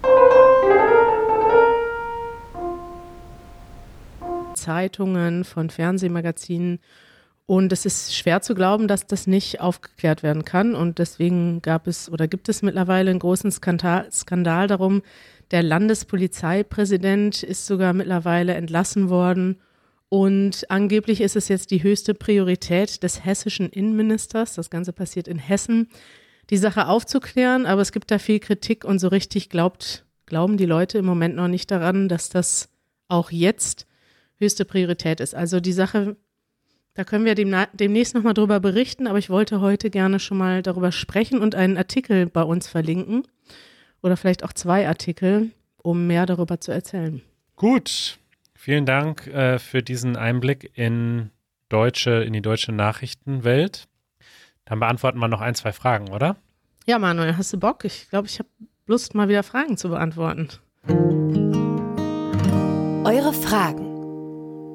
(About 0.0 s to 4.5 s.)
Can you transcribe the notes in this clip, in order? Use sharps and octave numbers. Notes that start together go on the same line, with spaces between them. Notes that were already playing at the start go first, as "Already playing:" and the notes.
C5
B4
C5
G4
G#4
A4
A#4
A4
A4
A4
A#4
F4
F4